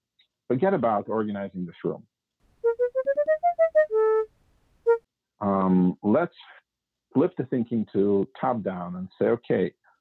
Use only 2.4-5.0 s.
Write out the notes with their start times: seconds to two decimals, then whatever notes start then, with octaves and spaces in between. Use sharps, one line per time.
2.64 A#4
2.79 B4
2.95 C5
3.06 C#5
3.17 D5
3.27 D#5
3.43 F5
3.59 E5
3.75 D#5
3.91 A4
4.86 A#4